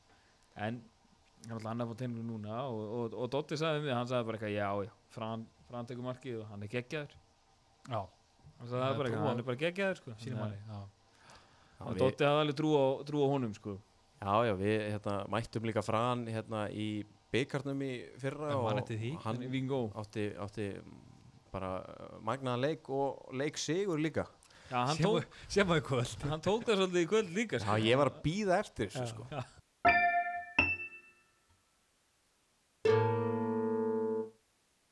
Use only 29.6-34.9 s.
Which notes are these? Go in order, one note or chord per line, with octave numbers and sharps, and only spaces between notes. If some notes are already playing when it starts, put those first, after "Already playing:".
F5 A6 D7
E7
A2 A#3 A4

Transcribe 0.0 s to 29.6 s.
en hann er på tenninu núna og, og, og Dotti sagði við mig, hann sagði bara eitthvað já, já, Fran, Fran tekur markið og hann er geggjaður já, hann sagði bara eitthvað, á- hann er bara geggjaður sko. sínum manni já. Já, og Dotti hafði alveg trú á, trú á honum sko. Já, já, við hérna, mættum líka Fran hérna, í byggarnum í fyrra Já, og eftir því. hann Vingó átti, átti bara magnaðan leik og leik sigur líka já, hann, tók, sem að kvöld hann tók það svolítið í kvöld líka Já, sko. ég var að býða eftir þessu sko